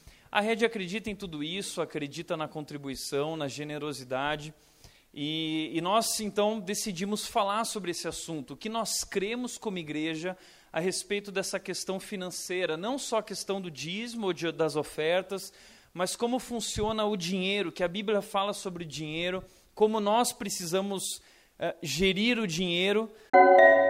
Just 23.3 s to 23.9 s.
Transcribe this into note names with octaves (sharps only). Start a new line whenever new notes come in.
C#4 F#4 C#5 F#5
E5